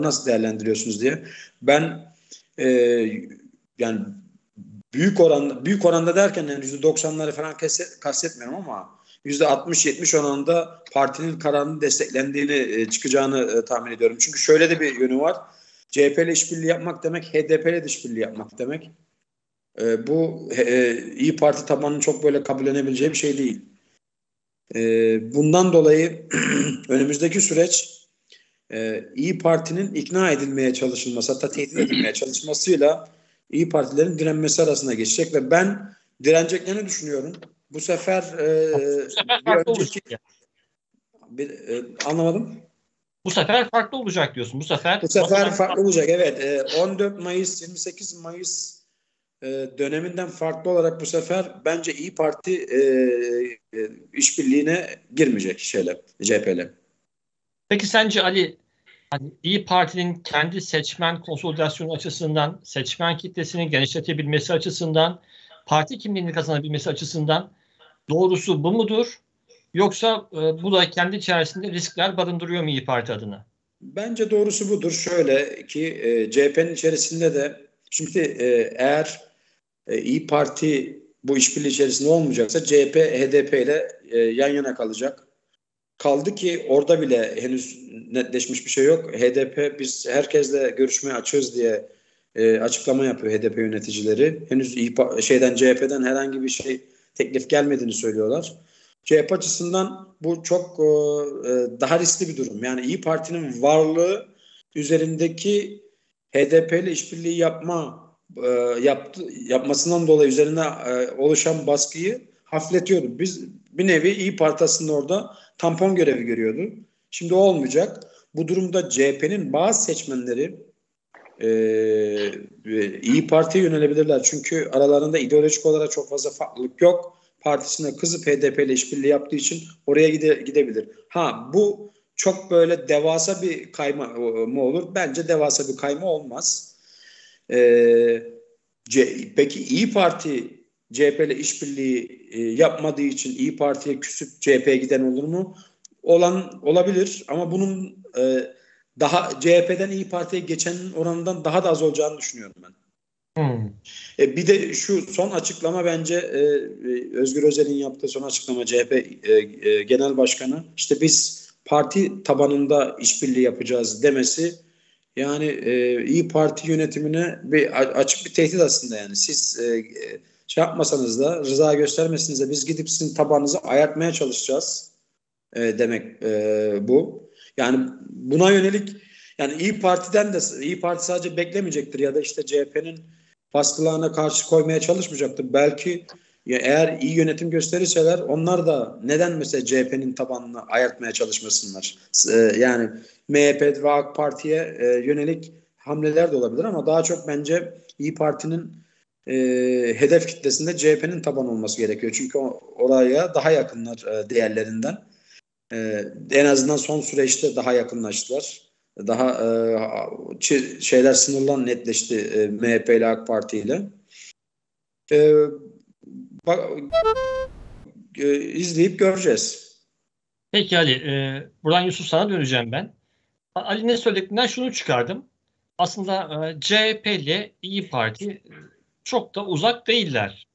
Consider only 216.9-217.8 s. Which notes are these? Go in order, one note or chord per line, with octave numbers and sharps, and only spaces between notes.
E5
A4
C5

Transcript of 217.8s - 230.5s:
e, izleyip göreceğiz. Peki Ali, e, buradan Yusuf sana döneceğim ben. Ali'nin söylediğinden şunu çıkardım. Aslında e, CHP ile İyi Parti çok da uzak değiller.